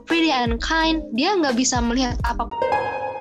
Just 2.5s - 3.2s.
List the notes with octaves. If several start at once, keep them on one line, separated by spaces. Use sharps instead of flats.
A#5
C5
G#5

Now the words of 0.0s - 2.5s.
pretty and kind dia nggak bisa melihat apa